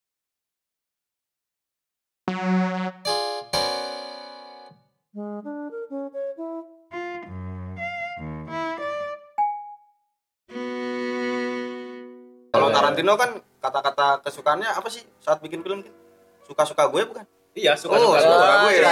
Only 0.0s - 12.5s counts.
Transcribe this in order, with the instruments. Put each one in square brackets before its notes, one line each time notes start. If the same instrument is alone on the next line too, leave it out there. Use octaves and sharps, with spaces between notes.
[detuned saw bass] F#3
[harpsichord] F4 G#4 D5
B3 C#4 F#4 A#4 C5 D5
[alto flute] G#3
D4
A#4
C#4
C#5
E4
[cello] F4
F#2
F5
D#2
E4
D5
[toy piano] G#5
[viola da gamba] B3 F#4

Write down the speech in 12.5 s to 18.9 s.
Kalau Tarantino kan kata-kata kesukaannya apa sih saat bikin film? Suka-suka gue bukan? iya suka Oh, suka suka gue ya.